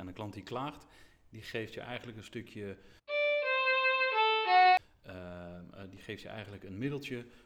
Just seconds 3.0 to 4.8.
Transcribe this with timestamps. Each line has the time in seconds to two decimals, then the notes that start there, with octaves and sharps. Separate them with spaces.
3.09 D5
3.44 C5
4.13 A4
4.46 F#4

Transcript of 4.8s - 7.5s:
eh, eh, die geeft je eigenlijk een middeltje